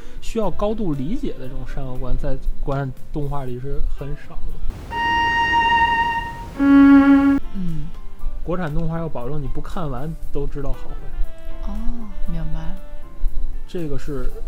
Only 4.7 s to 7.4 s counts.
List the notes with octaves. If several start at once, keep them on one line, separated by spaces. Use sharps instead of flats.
A#5
C#4